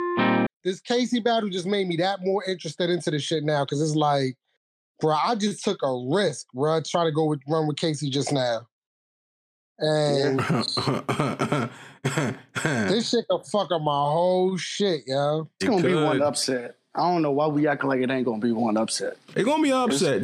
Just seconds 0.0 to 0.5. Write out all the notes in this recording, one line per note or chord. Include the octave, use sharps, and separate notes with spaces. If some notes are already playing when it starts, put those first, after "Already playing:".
Already playing: F4
A#2 G3 C4 D#4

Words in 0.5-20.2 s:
This Casey battle just made me that more interested into the shit now because it's like, bro, I just took a risk, bro, trying to go with run with Casey just now, and this shit could fuck up my whole shit, yo. It's gonna be one upset. I don't know why we acting like it ain't gonna be one upset. It's gonna be an upset.